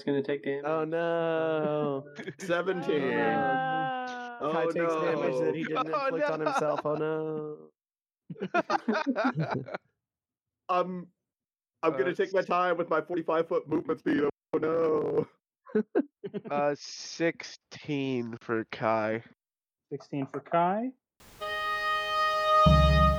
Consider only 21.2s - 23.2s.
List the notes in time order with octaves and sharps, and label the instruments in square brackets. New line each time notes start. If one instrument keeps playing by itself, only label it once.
[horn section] G#4 D#5
[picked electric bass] C#2 D#3 F#3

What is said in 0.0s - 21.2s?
gonna take damage. Oh no. 17. Uh, Oh, Kai takes damage no. that he didn't Oh, inflict on no. himself. Oh no. I'm I'm gonna Uh, take my time with my 45 foot movement speed. Oh no. uh, sixteen for Kai. 16 for kai